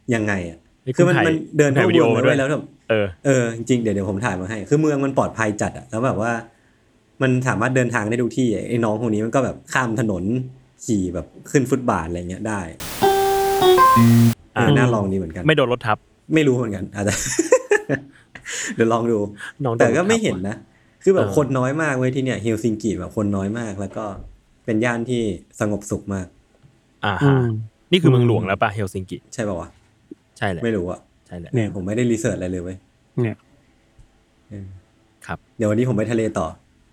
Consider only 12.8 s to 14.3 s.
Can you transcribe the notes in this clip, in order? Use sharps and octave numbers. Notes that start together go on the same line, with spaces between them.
G4
F#4
C5
A#2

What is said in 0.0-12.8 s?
ยังไงอะนี่คือมันถ่ายมันเดินถ่าทั่ยววิดีเมืโอองมาเลยด้วยเว้ยแล้วแบบเออเออจริงๆเดี๋ยวเดี๋ยวผมถ่ายมาให้ คือเมืองมันปลอดภัยจัดอะแล้วแบบว่ามันสามารถเดินทางได้ทุกที่อะไอ้น้องพวกนี้มันก็แบบข้ามถนนขี่แบบขึ้นฟุตบาทอะไรเงี้ยได้